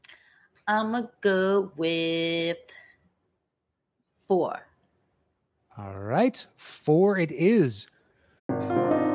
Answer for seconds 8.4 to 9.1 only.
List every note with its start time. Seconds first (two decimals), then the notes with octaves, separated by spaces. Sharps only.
8.49 G#1
8.70 F4
8.76 G#1 C4
8.84 D4
8.91 D#4